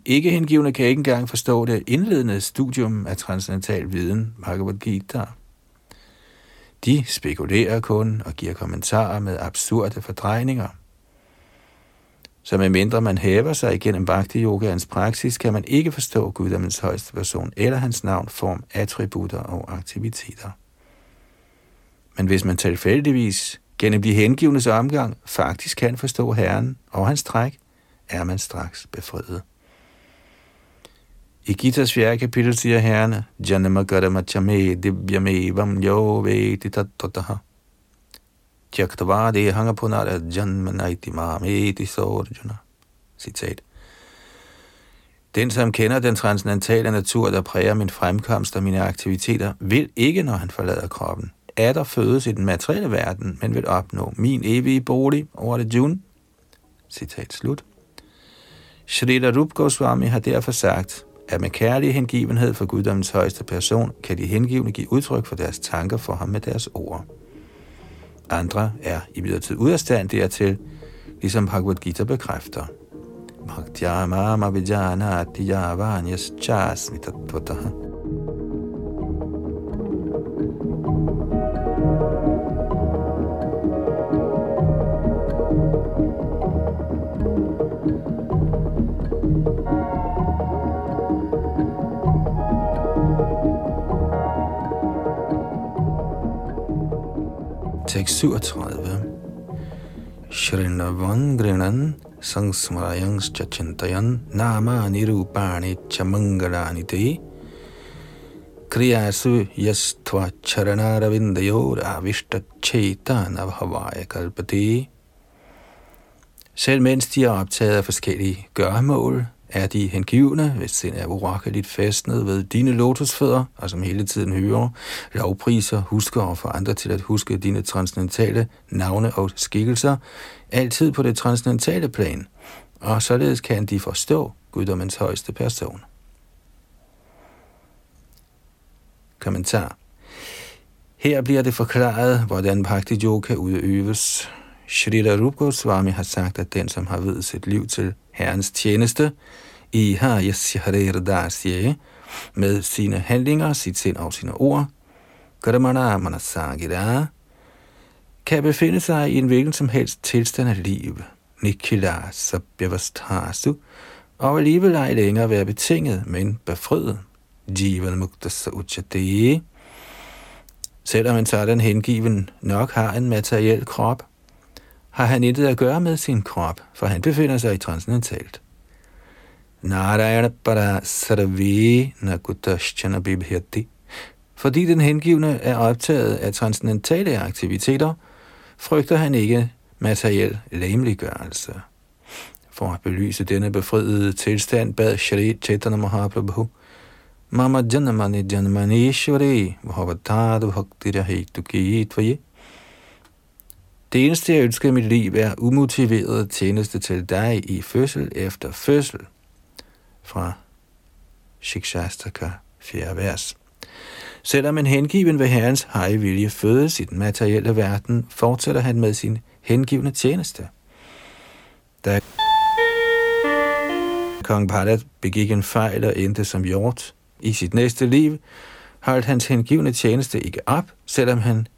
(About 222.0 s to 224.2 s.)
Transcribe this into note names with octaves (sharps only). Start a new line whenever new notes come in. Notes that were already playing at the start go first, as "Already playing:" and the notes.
A5
A#4
D4
F4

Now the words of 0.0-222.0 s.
ikke hengivne kan ikke engang forstå det indledende studium af transcendental viden, Bhagavad Gita. De spekulerer kun og giver kommentarer med absurde fordrejninger. Så medmindre man hæver sig igennem bhakti yogaens praksis, kan man ikke forstå guddommens højeste person eller hans navn, form, attributter og aktiviteter. Men hvis man tilfældigvis gennem de hengivnes omgang faktisk kan forstå Herren og hans træk, er man straks befriet. I Gitas 4. kapitel siger Herren, Janama Gadama Chame Dibyame Vam Yo Vedi Tattataha. Tyaktavadi Hangapunara Janmanaiti mameti Sorjuna. Citat. Den, som kender den transcendentale natur, der præger min fremkomst og mine aktiviteter, vil ikke, når han forlader kroppen, er der fødes i den materielle verden, men vil opnå min evige bolig over det jun. Citat slut. Shrita Rup Goswami har derfor sagt, at med kærlig hengivenhed for guddommens højeste person, kan de hengivne give udtryk for deres tanker for ham med deres ord. Andre er i videre ude af stand dertil, ligesom Bhagavad Gita bekræfter. Bhaktyama vijana tiyavanyas chasmi tattvataha. 37. Shrinavan grinan sangsmarayans chachintayan nama nirupani chamangalani te kriyasu yastva charanaravindayor avishta chaitana bhavaya kalpati. Selv mens de er optaget af forskellige gørmål, er de hengivne, hvis sind er urakkeligt fastnet ved dine lotusfødder, og som hele tiden hører, lovpriser, husker og får andre til at huske dine transcendentale navne og skikkelser, altid på det transcendentale plan, og således kan de forstå guddommens højeste person. Kommentar her bliver det forklaret, hvordan Bhakti Yoga udøves. Shrita Rup Goswami har sagt, at den, som har videt sit liv til Herrens tjeneste, i dasye med sine handlinger, sit sind og sine ord, Karamana Manasagira, kan befinde sig i en hvilken som helst tilstand af liv, Nikila Sabhyavastasu, og alligevel ej længere være betinget, men befriet. Jivan muktasa Sauchate, Selvom en sådan hengiven nok har en materiel krop, har han intet at gøre med sin krop, for han befinder sig i transcendentalt. Narayana para sarve nakutashchana bibhyati. Fordi den hengivne er optaget af transcendentale aktiviteter, frygter han ikke materiel lemliggørelse. For at belyse denne befriede tilstand bad Shri Chaitanya Mahaprabhu Mama janamani janmanishwari bhavatadu bhaktirahetu tvaye. Det eneste, jeg ønsker i mit liv, er umotiveret tjeneste til dig i fødsel efter fødsel. Fra Shikshastaka 4. vers. Selvom en hengiven ved Herrens høje vilje fødes i den materielle verden, fortsætter han med sin hengivende tjeneste. Da